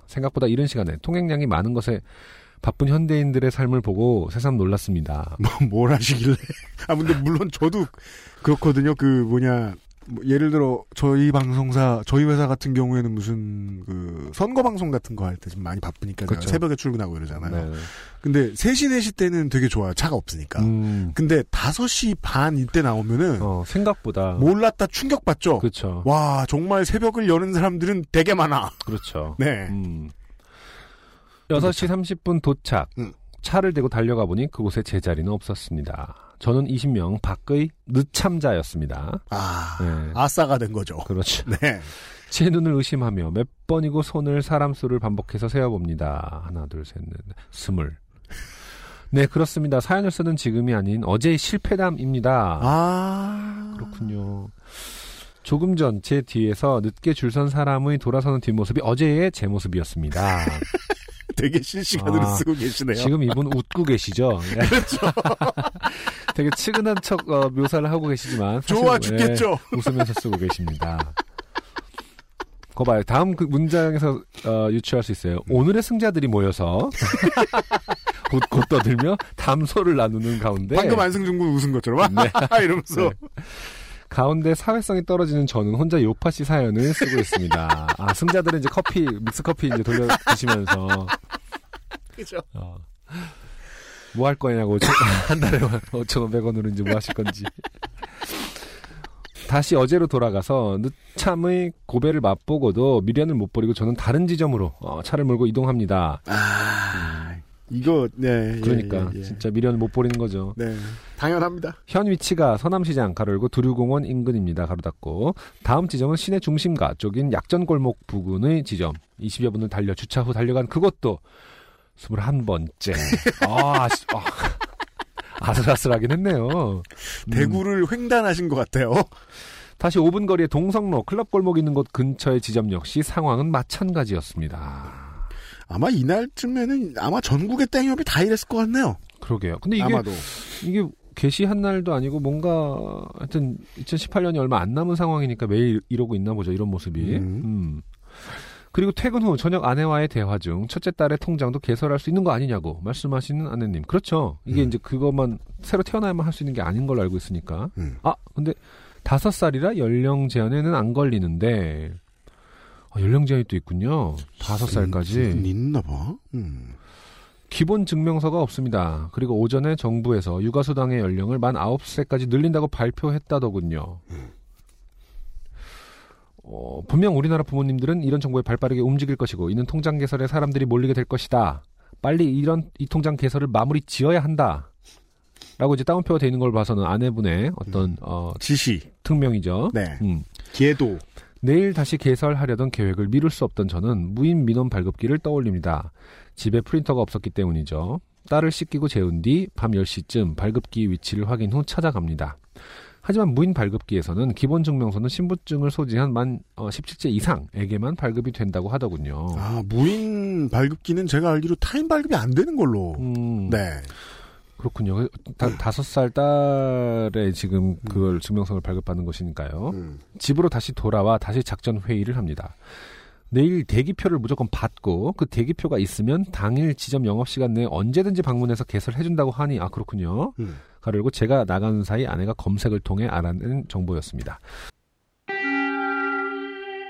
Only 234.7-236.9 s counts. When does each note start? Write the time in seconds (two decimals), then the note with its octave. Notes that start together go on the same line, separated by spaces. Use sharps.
235.29 G4
235.43 C#4